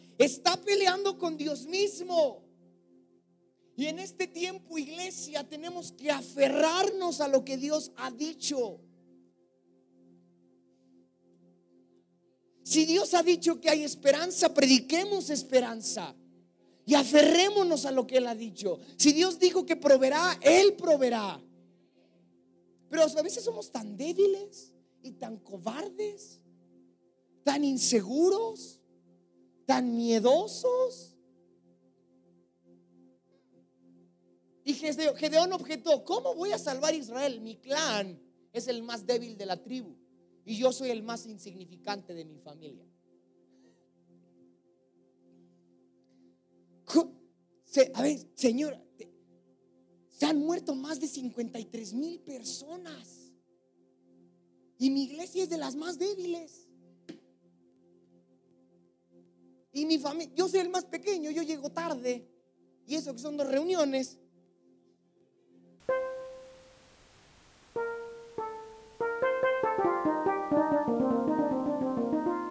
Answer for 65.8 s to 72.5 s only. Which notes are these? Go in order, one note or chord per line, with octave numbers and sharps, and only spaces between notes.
C5
A#4
A4
A#4
C5
C5
A4
G4
F4
D#4
G4
D4
D#4
D4
A#3
C4
A#3
D#4
D4
C4
D4
C4
A#3
D#4
F4